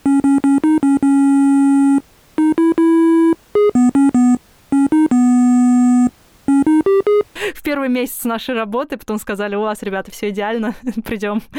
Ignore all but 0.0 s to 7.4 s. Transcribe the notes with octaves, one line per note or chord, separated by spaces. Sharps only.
C#4
C#4
C#4
D#4
C#4
C#4
D#4
E4
E4
G#4
B3
C#4
B3
C#4
D#4
B3
C#4
D#4
G4
G#4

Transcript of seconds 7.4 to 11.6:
в первый месяц нашей работы, потом сказали, у вас, ребята, все идеально, придем,